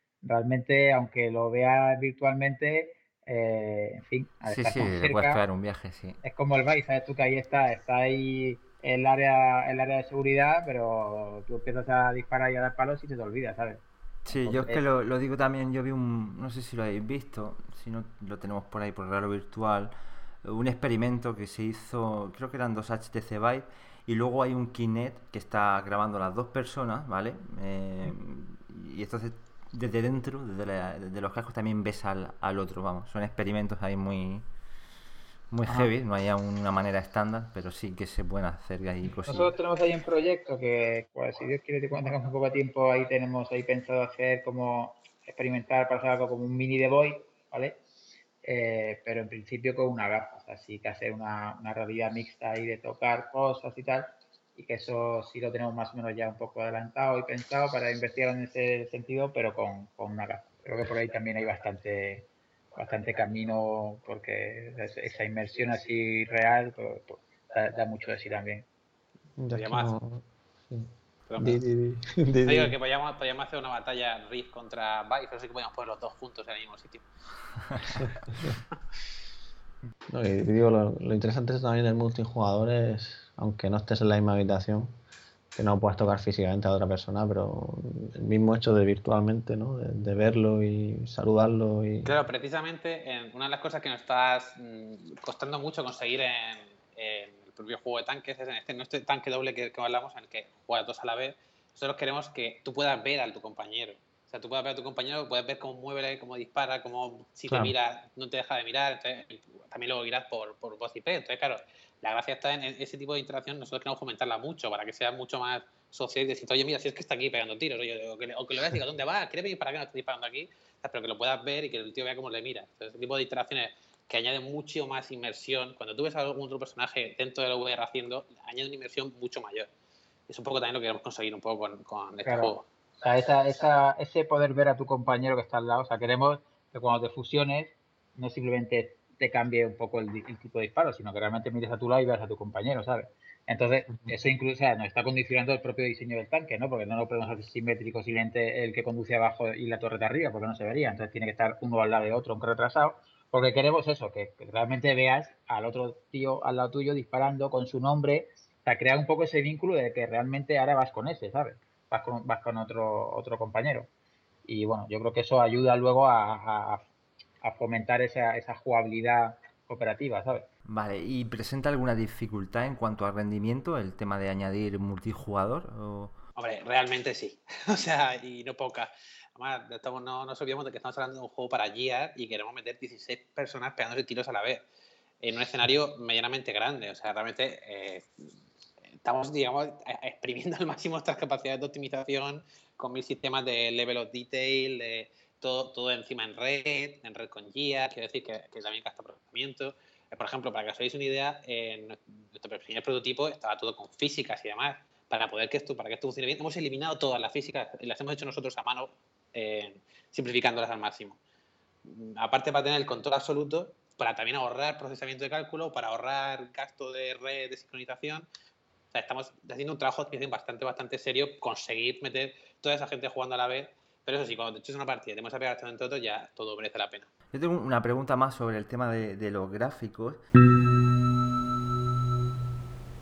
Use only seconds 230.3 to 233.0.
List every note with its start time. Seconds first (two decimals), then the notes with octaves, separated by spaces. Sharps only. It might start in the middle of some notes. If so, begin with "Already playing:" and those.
230.35 B2 E6